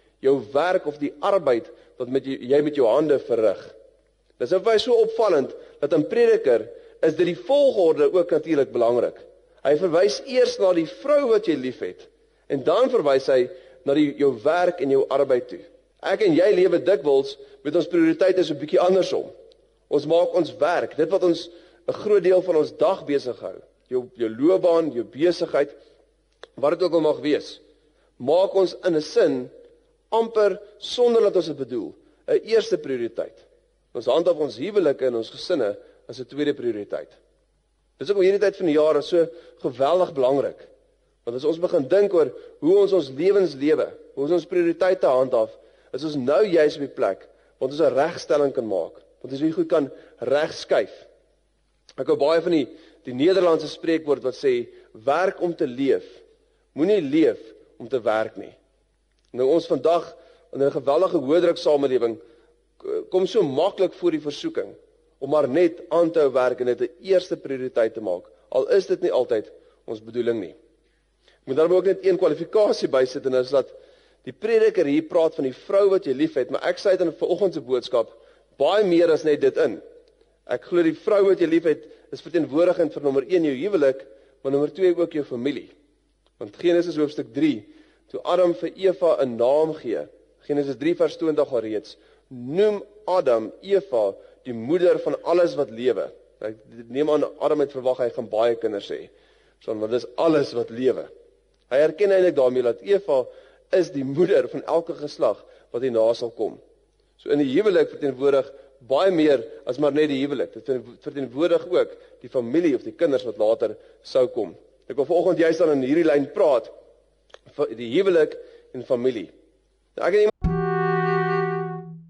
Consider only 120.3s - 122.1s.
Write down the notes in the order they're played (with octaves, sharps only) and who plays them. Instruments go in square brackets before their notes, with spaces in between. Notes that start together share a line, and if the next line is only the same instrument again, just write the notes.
[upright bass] E3 [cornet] F#4 [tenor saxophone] G4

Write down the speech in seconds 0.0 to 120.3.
jou werk of die arbeid wat met jy, jy met jou hande verrig. Dis of baie so opvallend dat in Prediker is dit die volgorde ook natuurlik belangrik. Hy verwys eers na die vrou wat jy liefhet en dan verwys hy na die jou werk en jou arbeid toe. Ek en jy lewe dikwels met ons prioriteite so 'n bietjie andersom. Ons maak ons werk, dit wat ons 'n groot deel van ons dag besig hou, jou jou loopbaan, jou besigheid, wat dit ook al mag wees, maak ons in 'n sin amper sonder dat ons dit bedoel, 'n eerste prioriteit. Ons handhaaf ons huwelike en ons gesinne as 'n tweede prioriteit. Dis ook hierdie tyd van die jaar is so geweldig belangrik. Want as ons begin dink oor hoe ons ons lewens lewe, hoe ons ons prioriteite handhaaf, is ons nou juis op die plek waar ons 'n regstelling kan maak. Want ons weer goed kan regskuif. Ek hou baie van die die Nederlandse spreekwoord wat sê werk om te leef. Moenie leef om te werk nie. Nou ons vandag in 'n geweldige hoë druk samelewing kom so maklik voor die versoeking om maar net aan te hou werk en dit 'n eerste prioriteit te maak. Al is dit nie altyd ons bedoeling nie. Ek moet daarom ook net een kwalifikasie bysit en dit is dat die prediker hier praat van die vrou wat jy liefhet, maar ek sê dit in vanoggend se boodskap baie meer as net dit in. Ek glo die vrou wat jy liefhet is verteenwoordigend vir nommer 1 jou huwelik, maar nommer 2 ook jou familie. Want Genesis hoofstuk 3, toe Adam vir Eva 'n naam gee, Genesis 3 vers 20 alreeds, noem Adam Eva die moeder van alles wat lewe. Ek neem aan Adam het verwag hy gaan baie kinders hê. So want dis alles wat lewe. Hy erken eintlik daarmee dat Eva is die moeder van elke geslag wat hierna sal kom. So in die huwelik verteenwoordig baie meer as maar net die huwelik. Dit verteenwoordig ook die familie of die kinders wat later sou kom. Ek wil vanoggend juist dan in hierdie lyn praat vir die huwelik en familie. Nou ek en jy